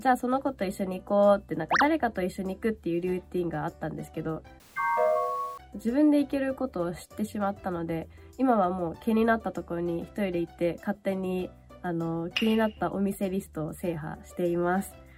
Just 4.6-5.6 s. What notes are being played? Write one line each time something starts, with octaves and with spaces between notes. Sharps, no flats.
A#5 C#6 D6 G6 C7
B4 D#5 F5
C#6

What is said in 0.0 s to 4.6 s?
じゃあその子と一緒に行こうって、なんか誰かと一緒に行くっていうルーティンがあったんですけど、